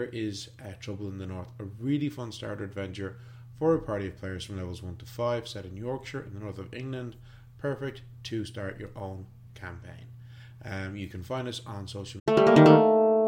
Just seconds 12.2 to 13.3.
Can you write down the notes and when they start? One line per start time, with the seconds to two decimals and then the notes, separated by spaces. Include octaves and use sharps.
12.28 A3
12.37 G3
12.47 A#3
12.56 D#3
12.66 A3